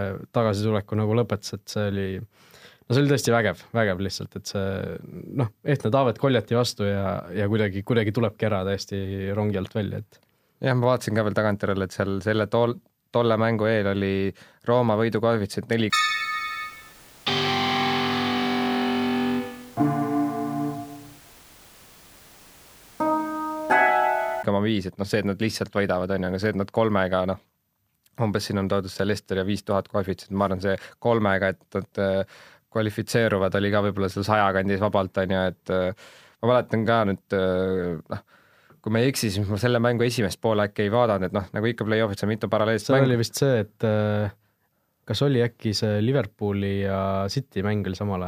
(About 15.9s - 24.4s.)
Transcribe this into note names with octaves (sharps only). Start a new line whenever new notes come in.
D#6 E6 A6 A#6 C#7
B3 G4
A#2 D3
D#4
E5 F#5 G#5 A5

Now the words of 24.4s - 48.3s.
koma viis, et noh, see, et nad lihtsalt võidavad, on ju, aga see, et nad kolmega noh, umbes siin on toodud see Lester ja viis tuhat koefitsient, ma arvan, see kolmega, et nad äh, kvalifitseeruvad, oli ka võib-olla seal saja kandis vabalt, on ju, et äh, ma mäletan ka nüüd äh, noh, kui ma ei eksi, siis ma selle mängu esimest poole äkki ei vaadanud, et noh, nagu ikka play-off'is on mitu paralleelset mängu. see oli vist see, et kas oli äkki see Liverpooli ja City mäng oli samal